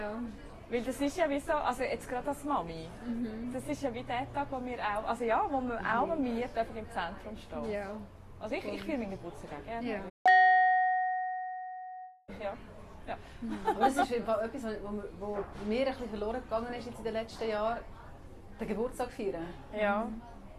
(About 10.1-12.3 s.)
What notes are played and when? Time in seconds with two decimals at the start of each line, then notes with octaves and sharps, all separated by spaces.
10.26 F#5 A#6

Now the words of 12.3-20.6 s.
ja. Ja. Aber das ist etwas, wo, wo mir ein bisschen verloren gegangen ist jetzt in den letzten Jahren. Den Geburtstag feiern. Ja.